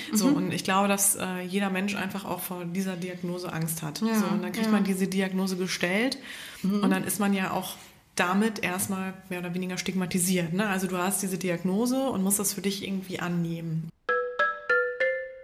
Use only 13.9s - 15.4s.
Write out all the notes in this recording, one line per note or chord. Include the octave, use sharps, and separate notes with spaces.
B4 E6 G#6
D5 E6 G#6
B4 F6 A6
C5 A6 C7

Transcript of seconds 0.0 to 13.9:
So, mhm. und ich glaube, dass äh, jeder Mensch einfach auch vor dieser Diagnose Angst hat. Ja, so, und dann kriegt ja. man diese Diagnose gestellt mhm. und dann ist man ja auch damit erstmal mehr oder weniger stigmatisiert. Ne? Also du hast diese Diagnose und musst das für dich irgendwie annehmen.